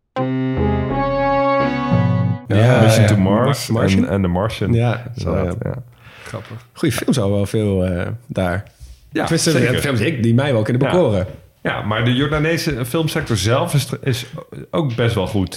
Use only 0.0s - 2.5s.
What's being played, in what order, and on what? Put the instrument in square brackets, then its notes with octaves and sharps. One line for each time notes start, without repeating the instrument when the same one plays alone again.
[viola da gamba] C3 [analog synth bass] C4
[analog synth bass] E2 [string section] G#3
[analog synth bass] E1 [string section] C#4 C#5
[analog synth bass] C#2 [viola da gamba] B3
[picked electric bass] G#2 B2 F3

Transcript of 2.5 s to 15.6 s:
Ja, Mission ja. to Mars en, en The Martian. Ja, Ja. Grappig. Goeie film zou wel veel eh, daar. Ja, Tenminste, zeker. de films die, ik- die mij wel kunnen bekoren. Ja, maar de Jordaanese filmsector zelf is, is ook best wel goed.